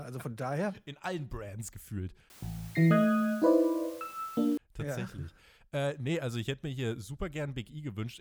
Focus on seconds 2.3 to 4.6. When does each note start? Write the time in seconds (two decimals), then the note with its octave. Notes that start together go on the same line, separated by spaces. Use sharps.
2.42 A1
2.75 E3 E4 A#6 C7
2.90 A3 D#5 D#6 F#6 G#6
3.42 D#4 E4 B4 C5 D5
4.01 E6
4.37 A#3 D4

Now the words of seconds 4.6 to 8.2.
tatsächlich. Ja. Äh, nee, also ich hätte mir hier super gern Big E gewünscht.